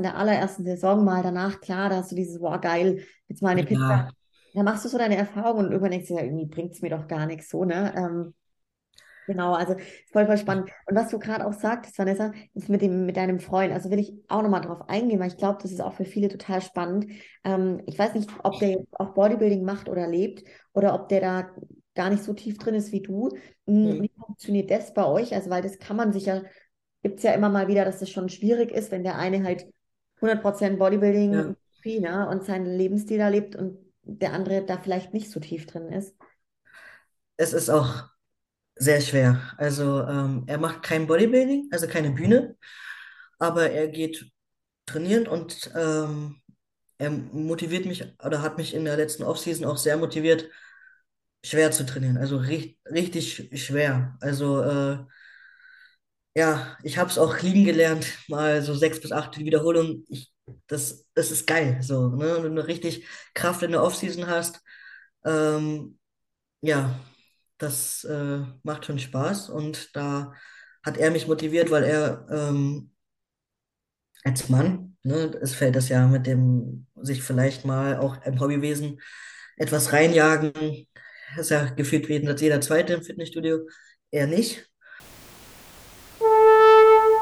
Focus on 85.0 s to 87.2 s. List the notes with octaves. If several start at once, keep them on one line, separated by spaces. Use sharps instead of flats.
A4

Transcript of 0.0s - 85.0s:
in der allerersten Saison mal danach klar, da hast du dieses, boah, geil, jetzt mal eine Pizza. Ja, Da machst du so deine Erfahrung und irgendwann denkst du, ja, irgendwie bringt es mir doch gar nichts so, ne? Genau, also voll, voll spannend. Und was du gerade auch sagtest, Vanessa, ist mit dem, mit deinem Freund, also will ich auch nochmal drauf eingehen, weil ich glaube, das ist auch für viele total spannend. Ähm, ich weiß nicht, ob der jetzt auch Bodybuilding macht oder lebt oder ob der da gar nicht so tief drin ist wie du. Hm, hm. Wie funktioniert das bei euch? Also, weil das kann man sich ja, gibt es ja immer mal wieder, dass das schon schwierig ist, wenn der eine halt 100% Ja. Bodybuilding ne, und seinen Lebensstil da lebt und der andere da vielleicht nicht so tief drin ist. Es ist auch sehr schwer. Also, ähm, er macht kein Bodybuilding, also keine Bühne, aber er geht trainieren und ähm, er motiviert mich oder hat mich in der letzten Offseason auch sehr motiviert, schwer zu trainieren. Also richtig, richtig schwer. Also, äh, Ja, ich habe es auch lieben gelernt, mal so sechs bis acht Wiederholungen. Ich, das, das ist geil, so, ne? Wenn du richtig Kraft in der Offseason hast, ähm, ja, das äh, macht schon Spaß und da hat er mich motiviert, weil er ähm, als Mann, ne, es fällt das ja mit dem sich vielleicht mal auch im Hobbywesen etwas reinjagen, ist ja gefühlt wie jeder Zweite im Fitnessstudio, er nicht.